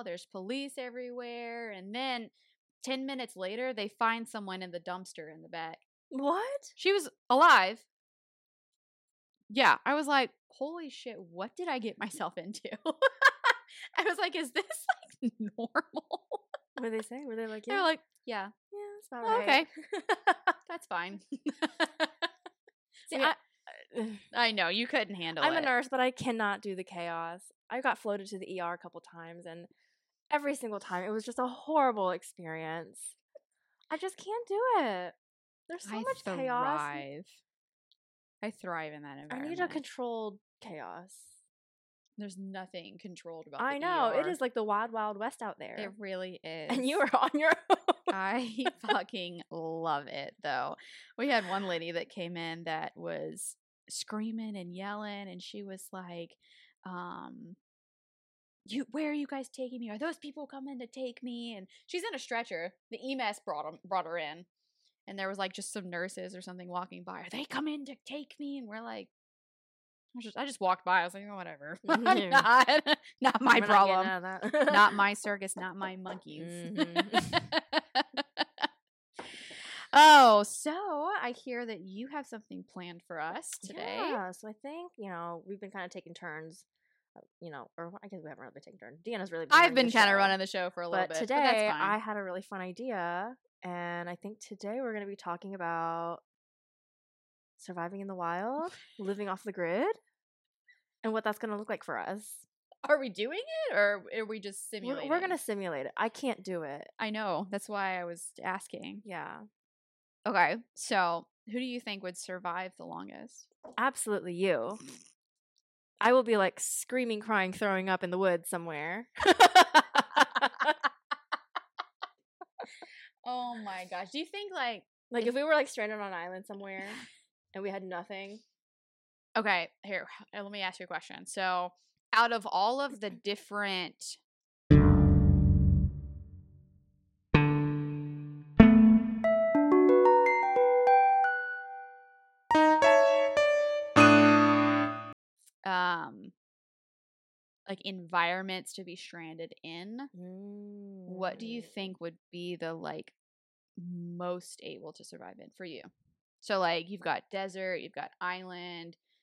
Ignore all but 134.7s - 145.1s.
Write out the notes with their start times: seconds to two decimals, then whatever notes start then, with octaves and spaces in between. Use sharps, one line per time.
134.71 F1 C#2 F#2 D3
137.34 D3
138.60 A3 B3
139.24 E5
139.55 D4
139.72 F#4
139.89 B4
140.05 A#5
140.26 C7
140.43 G5
140.56 B4
140.87 G5
141.24 F#6
142.51 D#4 A#5
142.82 C#5 E5 A5
143.37 D5
143.96 A2 D4 D#6 F#6 D#7